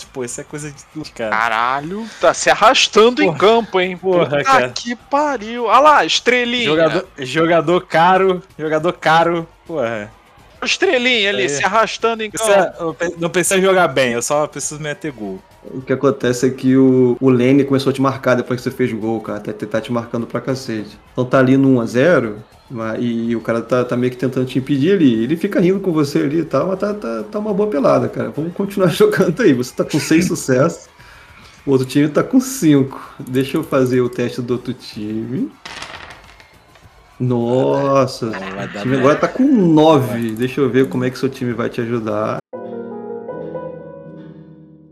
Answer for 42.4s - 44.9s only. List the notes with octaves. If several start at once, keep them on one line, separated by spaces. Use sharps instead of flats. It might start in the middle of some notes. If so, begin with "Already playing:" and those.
A#2 G3 B4
A#4
G#4
A#4
E2 D#3 G#3 B4
B4
C#5
E2 D#3 G3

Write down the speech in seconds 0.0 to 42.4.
Pô, isso é coisa de Deus, cara. Caralho, tá se arrastando em Porra. campo, hein? Porra, Puta cara. que pariu. Olha lá, estrelinha. Jogador, jogador caro, jogador caro. Porra. Estrelinha ali, Aí. se arrastando em campo. Precisa- eu pe- não precisa jogar bem, eu só preciso meter gol. O que acontece é que o, o Lene começou a te marcar depois que você fez gol, cara. Tá, tá te marcando pra cacete. Então tá ali no 1x0. mas- E o cara tá, tá meio que tentando te impedir ali. Ele fica rindo com você ali e tal, mas tá, tá, tá uma boa pelada, cara. Vamos continuar jogando aí. Você tá com 6 sucessos. O outro time tá com 5. Deixa eu fazer o teste do outro time. Nossa, o time merda. agora tá com 9. Deixa eu ver como é que seu time vai te ajudar.